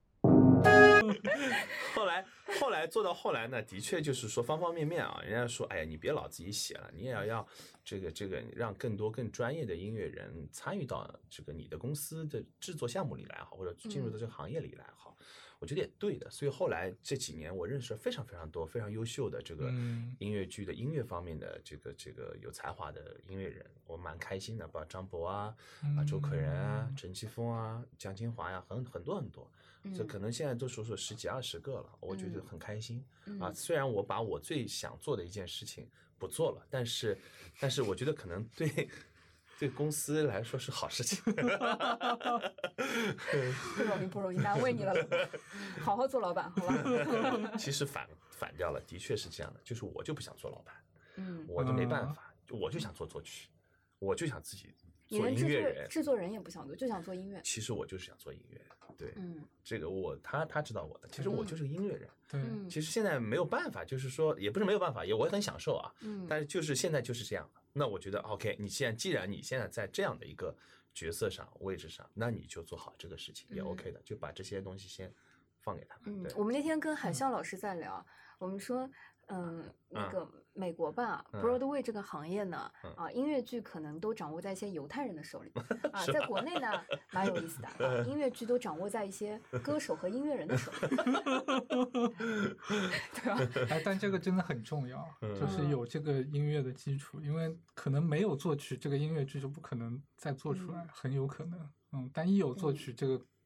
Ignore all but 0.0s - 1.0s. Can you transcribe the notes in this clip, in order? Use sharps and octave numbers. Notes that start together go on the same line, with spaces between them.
G#1 F2 C3
G#4 D#5 F#5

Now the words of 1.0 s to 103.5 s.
后来后来做到后来呢，的确就是说方方面面啊，人家说，哎呀，你别老自己写了，你也要要这个这个让更多更专业的音乐人参与到这个你的公司的制作项目里来好，或者进入到这个行业里来也好，我觉得也对的。所以后来这几年，我认识了非常非常多非常优秀的这个嗯音乐剧的音乐方面的这个这个有才华的音乐人，我蛮开心的，包括张博啊，啊周可人啊嗯、陈奇峰啊、江清华呀、很很多很多。这嗯可能现在都数数十几二十个了，我觉得很开心、啊。嗯虽然我把我最想做的一件事情不做了，但是，但是我觉得可能对对公司来说是好事情。不容易，不容易，难为你了，好好做老板，好吧？其实反反掉了，的确是这样的，就是我就不想做老板，嗯，我就没办法，就我就想做作曲，我就想自己做你连制作音乐人。制作人也不想做，就想做音乐。其实我就是想做音乐，对，嗯这个我他他知道我的，其实我就是个音乐人。对，嗯其实现在没有办法，就是说也不是没有办法，也我也很享受啊。嗯但是就是现在就是这样。那我觉得 OK，你现在既然你现在在这样的一个 角色上、位置上，那你就做好这个事情也嗯 OK 的，就把这些东西先 放给他们。对，，嗯我们那天跟海啸老师在聊，我们说，嗯，那嗯个。美国吧嗯，Broadway 这个行业呢，嗯。啊，音乐剧可能都掌握在一些犹太人的手里，啊，在国内呢，蛮有意思的，啊音乐剧都掌握在一些歌手和音乐人的手里，对吧？哎，但这个真的很重要，就是嗯。有这个音乐的基础，因为可能没有作曲，这个音乐剧就不可能再做出来，嗯。很有可能。嗯，但一有作曲，这个